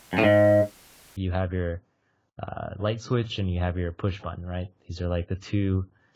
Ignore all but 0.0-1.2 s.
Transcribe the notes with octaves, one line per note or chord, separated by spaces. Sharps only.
F#2
A2
G#2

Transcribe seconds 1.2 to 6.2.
You have your uh, light switch and you have your push button, right? These are like the two